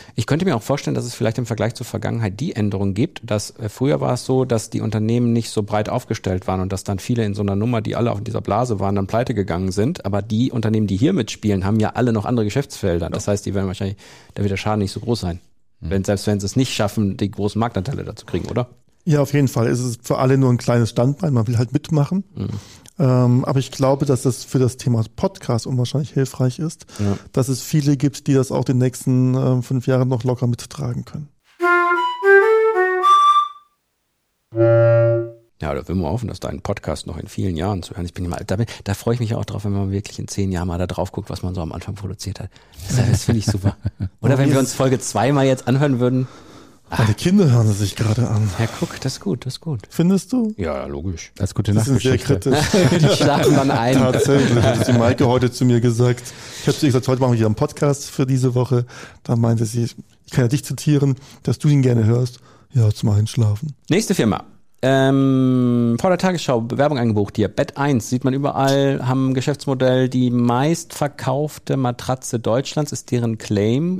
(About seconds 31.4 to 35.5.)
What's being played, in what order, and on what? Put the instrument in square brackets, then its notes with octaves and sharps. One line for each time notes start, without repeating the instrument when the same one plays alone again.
[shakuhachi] F4
B5
G4
A4
F#4
D6
[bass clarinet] A#2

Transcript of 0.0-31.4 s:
Ich könnte mir auch vorstellen, dass es vielleicht im Vergleich zur Vergangenheit die Änderung gibt, dass äh, früher war es so, dass die Unternehmen nicht so breit aufgestellt waren und dass dann viele in so einer Nummer, die alle auf dieser Blase waren, dann pleite gegangen sind. Aber die Unternehmen, die hier mitspielen, haben ja alle noch andere Geschäftsfelder. Das heißt, die werden wahrscheinlich, da wird der Schaden nicht so groß sein. Wenn, selbst wenn sie es nicht schaffen, die großen Marktanteile dazu kriegen, oder? Ja, auf jeden Fall. Es ist für alle nur ein kleines Standbein. Man will halt mitmachen. Ähm, aber ich glaube, dass das für das Thema Podcast unwahrscheinlich hilfreich ist, Ja. dass es viele gibt, die das auch den nächsten ähm, fünf Jahren noch locker mittragen können.